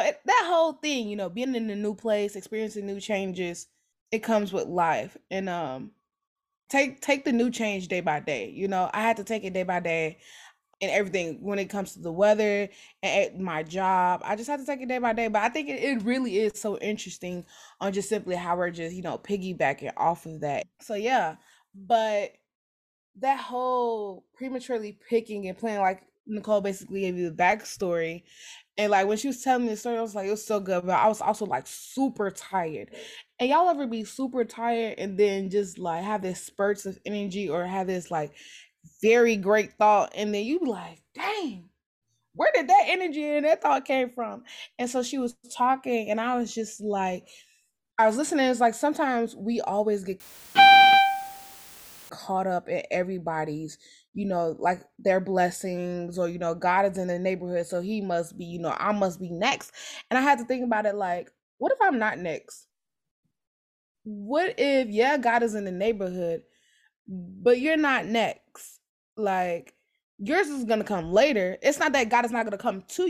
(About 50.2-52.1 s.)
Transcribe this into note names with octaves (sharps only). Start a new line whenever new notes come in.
G5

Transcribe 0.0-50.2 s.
it, that whole thing, you know, being in a new place, experiencing new changes, it comes with life. And um take take the new change day by day. You know, I had to take it day by day and everything when it comes to the weather and my job. I just have to take it day by day. But I think it, it really is so interesting on just simply how we're just, you know, piggybacking off of that. So yeah. But that whole prematurely picking and playing like Nicole basically gave you the backstory. And like when she was telling me story, I was like, it was so good. But I was also like super tired. And y'all ever be super tired and then just like have this spurts of energy or have this like very great thought, and then you be like, dang, where did that energy and that thought came from? And so she was talking, and I was just like, I was listening. It's like sometimes we always get